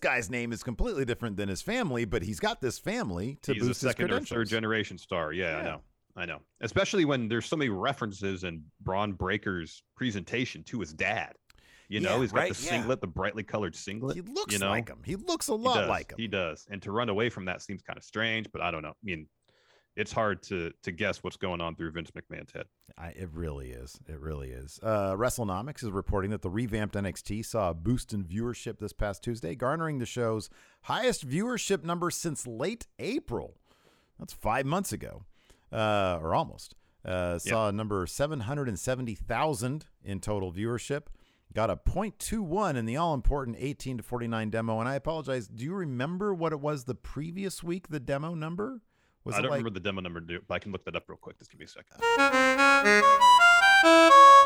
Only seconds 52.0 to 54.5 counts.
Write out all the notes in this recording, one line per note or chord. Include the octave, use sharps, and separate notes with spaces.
A#4
C#4
C4
C#4
G#3
C#5
B5
F5
G5
E4
C#5